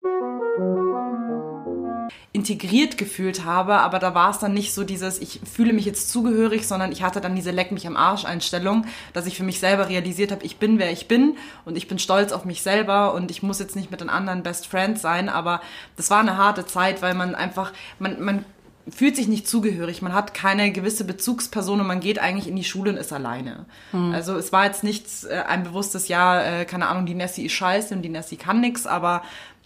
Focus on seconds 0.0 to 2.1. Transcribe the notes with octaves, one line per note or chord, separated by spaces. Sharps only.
F#4
B3
A#4
F#3
F#4
B3
A#3
D#3
C#4
F2
A#3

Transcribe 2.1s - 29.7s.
integriert gefühlt habe. Aber da war es dann nicht so dieses, ich fühle mich jetzt zugehörig, sondern ich hatte dann diese Leck mich am Arsch Einstellung, dass ich für mich selber realisiert habe, ich bin, wer ich bin und ich bin stolz auf mich selber und ich muss jetzt nicht mit den anderen Best Friends sein. Aber das war eine harte Zeit, weil man einfach, man, man fühlt sich nicht zugehörig, man hat keine gewisse Bezugsperson und man geht eigentlich in die Schule und ist alleine. Also es war jetzt nicht äh, ein bewusstes Ja, äh, keine Ahnung, die Nessie ist scheiße und die Nessie kann nix, aber